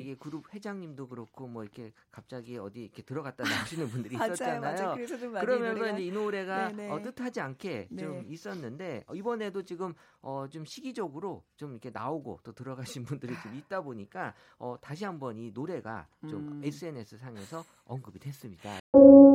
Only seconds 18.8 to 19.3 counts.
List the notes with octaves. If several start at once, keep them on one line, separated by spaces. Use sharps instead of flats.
C#4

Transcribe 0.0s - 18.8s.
이게 그룹 회장님도 그렇고 뭐 이렇게 갑자기 어디 이렇게 들어갔다 나오시는 분들이 있었잖아요. 맞아요, 맞아요. 그러면서 이제 이 노래가 어, 뜻하지 않게 네. 좀 있었는데 어, 이번에도 지금 어, 좀 시기적으로 좀 이렇게 나오고 또 들어가신 분들이 좀 있다 보니까 어, 다시 한번 이 노래가 좀 음. SNS 상에서 언급이 됐습니다.